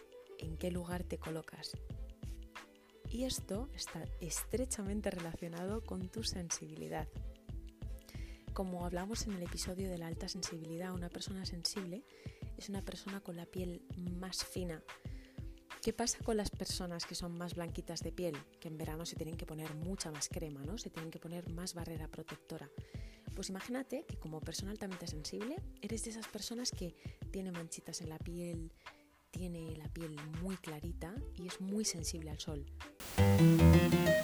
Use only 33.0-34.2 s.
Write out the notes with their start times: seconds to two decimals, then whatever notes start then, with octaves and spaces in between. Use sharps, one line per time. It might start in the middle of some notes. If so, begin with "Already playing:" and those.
33.18 G2
33.38 E3
33.59 E2
33.73 F3
33.92 F3
34.06 D#5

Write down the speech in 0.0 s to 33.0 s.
en qué lugar te colocas. Y esto está estrechamente relacionado con tu sensibilidad. Como hablamos en el episodio de la alta sensibilidad, una persona sensible es una persona con la piel más fina. ¿Qué pasa con las personas que son más blanquitas de piel? Que en verano se tienen que poner mucha más crema, ¿no? Se tienen que poner más barrera protectora. Pues imagínate que como persona altamente sensible eres de esas personas que tiene manchitas en la piel, tiene la piel muy clarita y es muy sensible al sol.